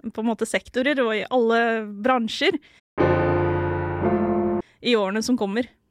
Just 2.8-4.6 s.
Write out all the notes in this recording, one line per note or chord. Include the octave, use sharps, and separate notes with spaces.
F#1 F2 D3 F3
G#1 G#2 F3 A3 F4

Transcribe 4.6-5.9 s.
i årene som kommer.